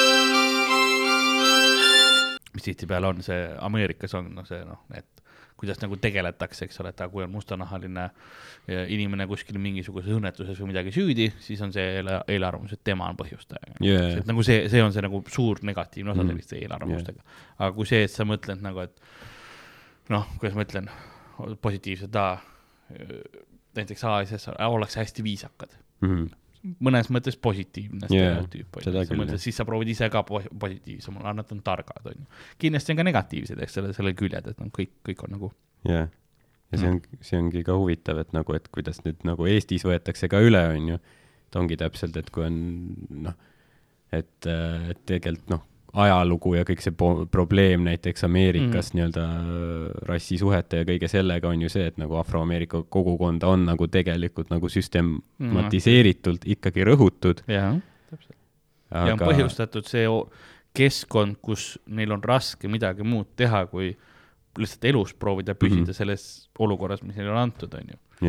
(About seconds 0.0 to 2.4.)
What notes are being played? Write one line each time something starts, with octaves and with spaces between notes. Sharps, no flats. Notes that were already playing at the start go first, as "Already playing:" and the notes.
Already playing: C4 G4 E6 G6
D6 F6
C4 G4 C6 E6
D6 F6
E6 G6
F6 A6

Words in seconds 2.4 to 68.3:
mis tihtipeale on see Ameerikas on noh, see noh, et kuidas nagu tegeletakse, eks ole, et aga kui on mustanahaline eh, inimene kuskil mingisuguses õnnetuses või midagi süüdi, siis on see eela- eelarvamus, et tema on põhjustaja Jaa. et nagu see, see on see nagu suur negatiivne osa Mhm. selliste eelarvamustega. aga kui see, et sa mõtled nagu, et noh, kuidas ma ütlen, positiivselt, näiteks ASS ollakse hästi viisakad, Mhm. Mõnes mõttes positiivne stereotüüp seda on ju, siis sa proovid ise ka po- positiivsem olla, nad on targad, on ju. kindlasti on ka negatiivsed, eks ole, selle küljed, et noh, kõik, kõik on nagu jah, ja see on, see ongi ka huvitav, et nagu, et kuidas nüüd nagu Eestis võetakse ka üle, on ju. et ongi täpselt, et kui on noh, et, et tegelikult noh, ajalugu ja kõik see probleem näiteks Ameerikas mm. nii-öelda äh, rassisuhete ja kõige sellega on ju see, et nagu afroameerika kogukonda on nagu tegelikult nagu süstematiseeritult ikkagi rõhutud, jah, täpselt. ja on aga põhjustatud see keskkond, kus neil on raske midagi muud teha, kui lihtsalt elus proovida püsida mm Mhm. -hmm. selles olukorras, mis neile on antud, on ju.